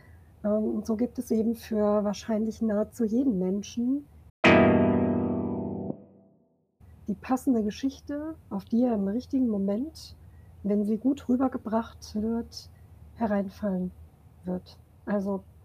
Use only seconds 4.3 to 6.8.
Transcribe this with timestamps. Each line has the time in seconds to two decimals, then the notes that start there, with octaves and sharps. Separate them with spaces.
4.44 E2 G2 B2 A#3 E4 D#5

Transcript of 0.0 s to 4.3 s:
Ähm, und so gibt es eben für wahrscheinlich nahezu jeden Menschen